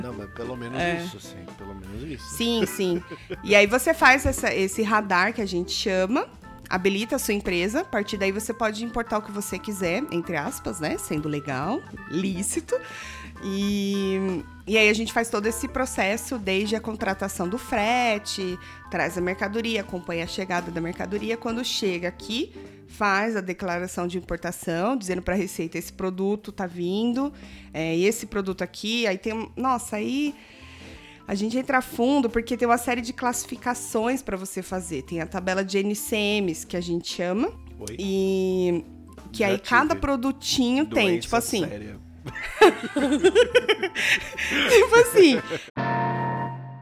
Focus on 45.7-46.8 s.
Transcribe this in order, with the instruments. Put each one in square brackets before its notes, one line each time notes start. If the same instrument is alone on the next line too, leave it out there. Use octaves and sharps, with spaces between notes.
[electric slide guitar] F#2 A3 F4 [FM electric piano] C3 [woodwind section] A#5